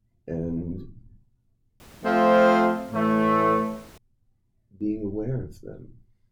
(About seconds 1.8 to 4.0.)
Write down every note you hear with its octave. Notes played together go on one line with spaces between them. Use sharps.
F3 A3 C4 F4
A2 E3 A3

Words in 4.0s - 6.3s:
being aware of them,